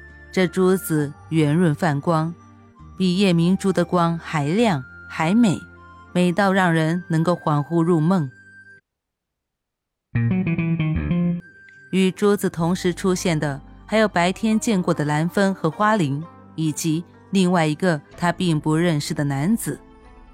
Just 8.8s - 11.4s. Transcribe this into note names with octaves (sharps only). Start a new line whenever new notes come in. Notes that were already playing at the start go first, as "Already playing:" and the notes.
A#2
F#3
E3
E3
D#3
D2
F3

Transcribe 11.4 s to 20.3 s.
与珠子同时出现的，还有白天见过的蓝风和花灵，以及另外一个他并不认识的男子。